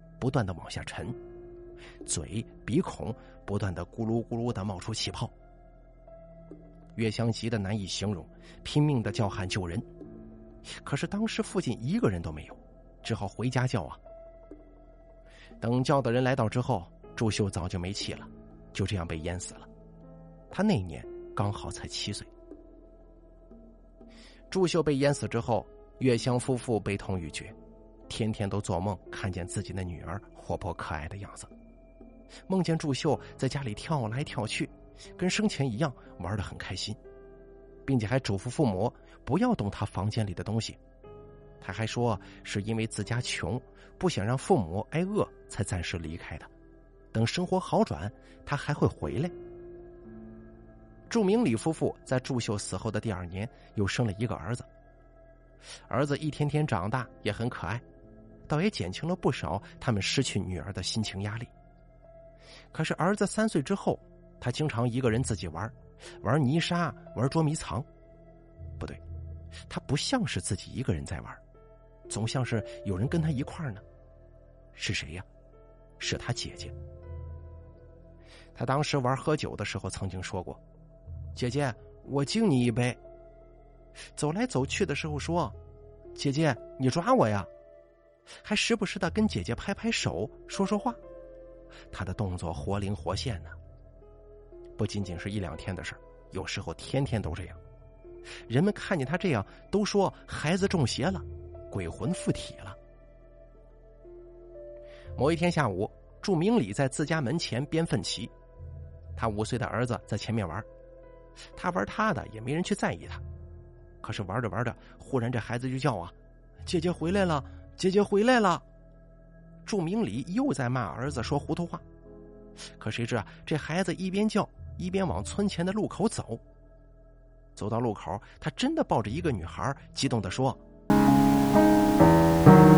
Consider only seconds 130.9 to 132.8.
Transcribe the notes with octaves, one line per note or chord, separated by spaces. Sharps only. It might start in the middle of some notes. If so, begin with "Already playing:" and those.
Already playing: C#3 G#3 D#4
C#3
G#3 D#4
E2
D#3 F#3